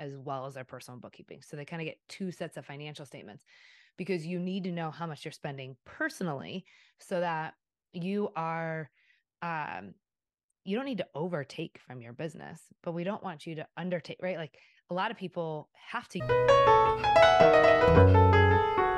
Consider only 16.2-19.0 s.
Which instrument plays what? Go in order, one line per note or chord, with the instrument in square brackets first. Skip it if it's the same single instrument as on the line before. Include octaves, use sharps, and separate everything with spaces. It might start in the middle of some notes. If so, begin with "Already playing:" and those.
Already playing: [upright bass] B2 [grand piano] D#5
[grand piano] B4
C#5
A4
A4
G#5
E5
F#5
[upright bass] D#3 [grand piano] E5
[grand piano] D#5
E5
D#5
B4
[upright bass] E2
[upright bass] F#2 [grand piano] B4
[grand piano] A4
G#4
A4
F#4